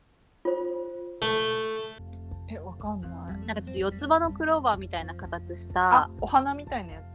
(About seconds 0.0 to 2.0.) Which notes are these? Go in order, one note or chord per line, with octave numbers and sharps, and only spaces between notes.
F4 C5
A3